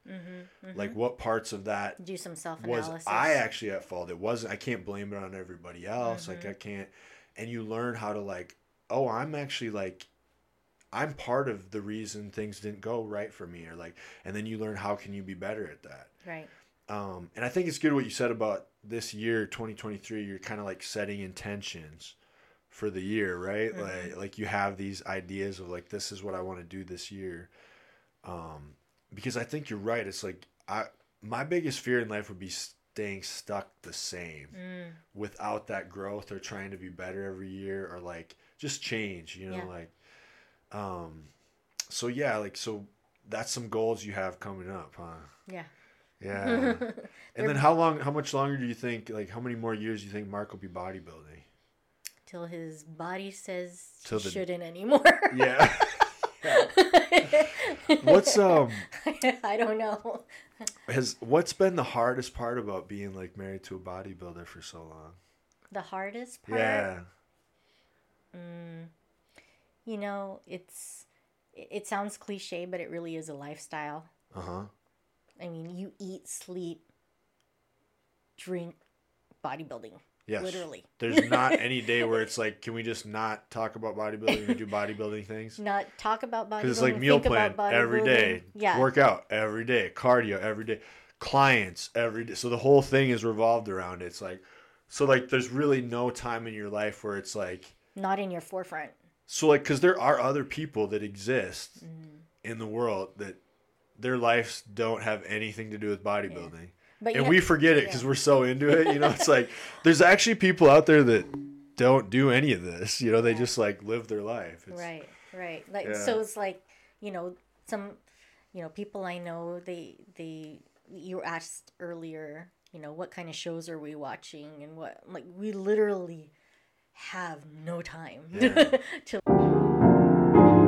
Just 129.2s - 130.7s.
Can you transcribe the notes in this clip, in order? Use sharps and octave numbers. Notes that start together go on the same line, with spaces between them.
D2 C3 F3 A#3 D4 G4
G#4
D2 C3 F3 A#3 D4
G#2 F3 G#3 D4 G#4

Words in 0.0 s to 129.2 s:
Mm-hmm, like what parts of that do some self-analysis. I actually at fault? It wasn't i can't blame it on everybody else. Like Mm-hmm. i can't. And you learn how to like oh i'm actually like i'm part of the reason things didn't go right for me or like and then you learn how can you be better at that right um, and I think it's good what you said about this year, 2023. You're kind of like setting intentions for the year, right? Like, like you have these ideas of like, this is what I want to do this year. Um, because I think you're right. It's like I, my biggest fear in life would be staying stuck the same without that growth or trying to be better every year or like just change, you know, Yeah. like, um, so yeah, like, so that's some goals you have coming up, huh? yeah Yeah. and then how long how much longer do you think like how many more years do you think Mark will be bodybuilding? till his body says Till he the- shouldn't anymore Yeah. what's um i don't know has what's been the hardest part about being like married to a bodybuilder for so long? the hardest part Yeah. You know it's it, sounds cliche but it really is a lifestyle Uh-huh. i mean you eat sleep drink bodybuilding Yes. literally There's not any day where it's like, can we just not talk about bodybuilding and do bodybuilding things? not talk about bodybuilding Because it's like meal plan every day, yeah workout every day, cardio every day, clients every day. So the whole thing is revolved around it. It's like, so like, there's really no time in your life where it's like, not in your forefront so like, because there are other people that exist Mm-hmm. in the world that their lives don't have anything to do with bodybuilding. but And we forget it because yeah. we're so into it. You know, it's like there's actually people out there that don't do any of this. You know, they Yeah. just like live their life. It's, right right like Yeah. so it's like you know some you know people i know they they you asked earlier you know what kind of shows are we watching and what like we literally have no time Yeah. to